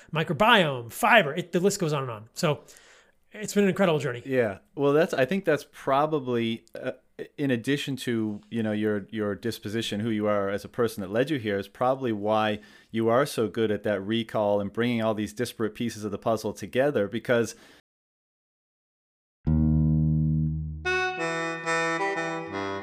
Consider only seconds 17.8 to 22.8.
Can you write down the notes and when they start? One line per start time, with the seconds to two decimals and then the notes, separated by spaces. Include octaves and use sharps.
19.47 D#2
20.86 F#4
21.19 E3
21.66 E3
21.99 G3
22.16 E3
22.49 G2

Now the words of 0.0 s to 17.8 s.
microbiome, fiber, it, the list goes on and on. So it's been an incredible journey. Yeah. Well, that's I think that's probably uh, in addition to you know your your disposition, who you are as a person that led you here, is probably why you are so good at that recall and bringing all these disparate pieces of the puzzle together because